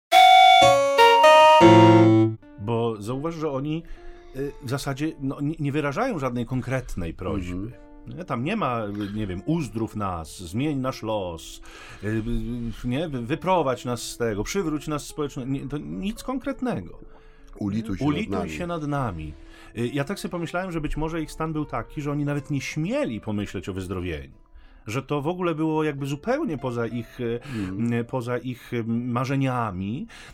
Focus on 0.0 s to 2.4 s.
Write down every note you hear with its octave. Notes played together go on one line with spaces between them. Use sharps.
F5 F#5
C#4
A#4 A#5
D#5
A2 F3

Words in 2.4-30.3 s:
Bo zauważ, że oni w zasadzie no, nie wyrażają żadnej konkretnej prośby. Mm -hmm. Tam nie ma, nie wiem, uzdrów nas, zmień nasz los, y, nie? wyprowadź nas z tego, przywróć nas społecznie. Nie, to nic konkretnego. Ulituj się Ulituj nad nami. się nad nami. Y, ja tak sobie pomyślałem, że być może ich stan był taki, że oni nawet nie śmieli pomyśleć o wyzdrowieniu że to w ogóle było jakby zupełnie poza ich, mm. poza ich marzeniami,